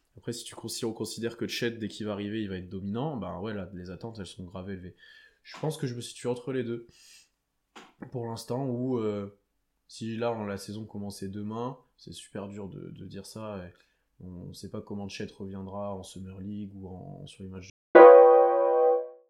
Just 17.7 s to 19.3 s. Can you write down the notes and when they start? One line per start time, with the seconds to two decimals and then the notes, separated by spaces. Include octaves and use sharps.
17.95 F4 B4 C#5 D#5 G5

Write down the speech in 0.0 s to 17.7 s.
Après, si, tu, si on considère que Chet, dès qu'il va arriver, il va être dominant, bah ouais, là, les attentes, elles sont grave élevées. Je pense que je me situe entre les deux. Pour l'instant, où si là, on- la saison commençait demain, c'est super dur de, de dire ça. et on ne sait pas comment Chet reviendra en Summer League ou en, sur les matchs